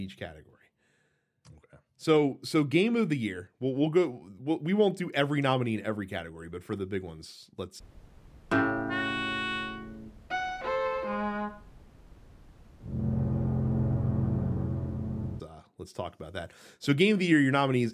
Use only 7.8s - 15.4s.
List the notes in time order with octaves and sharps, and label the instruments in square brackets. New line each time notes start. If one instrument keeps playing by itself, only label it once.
[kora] A2 C#3 G4
[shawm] F#4
[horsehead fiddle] F#5
A4 C5
G#3
[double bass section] F1 B1 A2 C#3